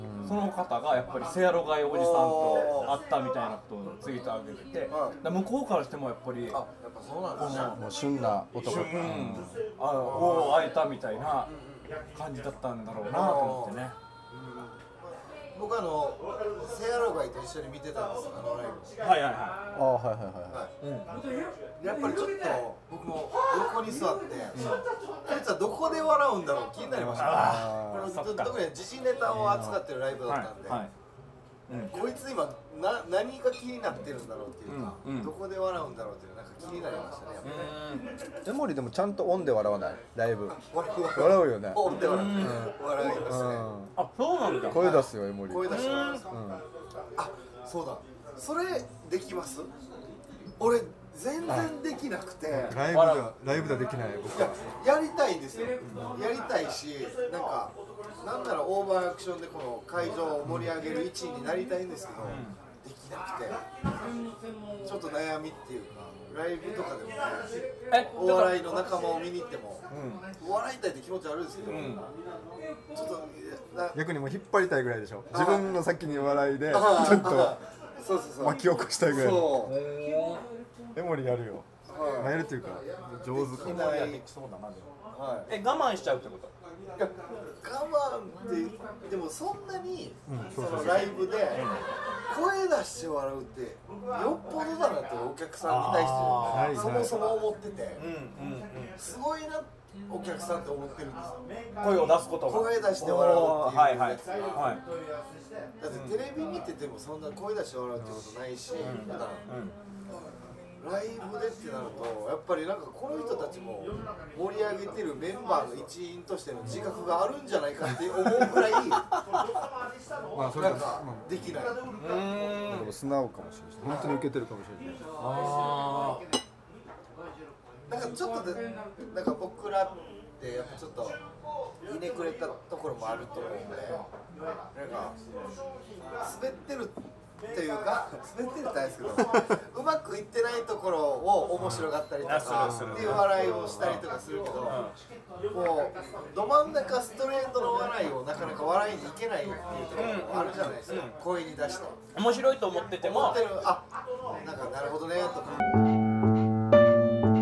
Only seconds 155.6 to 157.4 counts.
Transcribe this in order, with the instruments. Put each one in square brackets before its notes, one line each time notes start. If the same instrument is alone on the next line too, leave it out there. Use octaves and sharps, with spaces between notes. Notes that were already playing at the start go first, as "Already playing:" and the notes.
Already playing: [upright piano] F#5
A2
A2
A#2 D5
A2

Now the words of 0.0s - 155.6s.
その方がやっぱりセアロガイおじさんと会ったみたいなことをツイート上げてて、向こうからしてもやっぱりあやっぱそうなんですねもう旬な男。うん、あおお会えたみたいな感じだったんだろうなと思ってね。僕あのセアロガイと一緒に見てたんですあのライブ。はいはいはああはいはいはやっぱりちょっと僕も横に座って、こいつはどこで笑うんだろう気になりました。あーこれそっか。特に時事ネタを扱ってるライブい。だったんで、はいはいこいつ今な何が気になってるんだろうっていうか、うんうん。どこで笑うんだろうっていうのなんか気になりましたねやっぱり、い江森でもちゃんとオンで笑わない？ライブ笑うよね。おって笑う、笑いますね、うん。あそうなんだ。声出すよ江森。声出しますうん。あそうだ。それできます？俺全然できなくて、ライブではライブではできない僕は。やりたいんですよ、やりたいし、なんか、なんならオーバーアクションでこの会場を盛り上げる一位になりたいんですけど、できなくて、ちょっと悩みっていうか、ライブとかでもね、えお笑いの仲間を見に行っても、笑いたいって気持ちあるんですけど、ちょっと、な逆にもう引っ張りたいぐらいでしょ。自分の先に笑いでちょあっとそうそうそう、巻き起こしたいぐらいの。そう、江森やるよ。はい。まあやるっていうか上手かも。できな。はい。え我慢しちゃうってこと？いや我慢ってでもそんなに、そのライブで声出して笑うってよっぽどだなってお客さんに対してそもそも思ってて。うんうんうん。すごいなお客さんって思ってるんですよ。声を出すことが。声出して笑うっていうはいはい。だってテレビ見ててもそんな声出して笑うってことないし、だからライブでってなるとやっぱりなんかこの人たちも盛り上げてるメンバーの一員としての自覚があるんじゃないかって思うぐらいまあそれなんかできない。でも素直かもしれない本当に受けてるかもしれないあなんかちょっとでなんか僕らってやっぱちょっとひねくれたところもあると思うんでなんか滑ってるっていうか滑ってるってですけどうまくいってないところを面白がったりとかっていう笑いをしたりとかするけどこうど真ん中ストレートの笑いをなかなか笑いにいけないっていうところもあるじゃないですか声に出してあ。面白いと思ってても思っ。てるあなんかなるほどねとか。